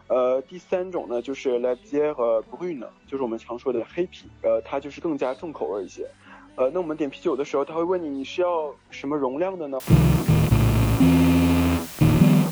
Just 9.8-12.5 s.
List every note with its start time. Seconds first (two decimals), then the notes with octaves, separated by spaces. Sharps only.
9.90 C#2 C3 D#3 F3
10.28 D1 A2 D#3
10.51 A#1 A2 C#3
11.00 E2 E3 C4
12.01 E1 A1 A#2 D#3
12.20 D#3 F3 G3 B3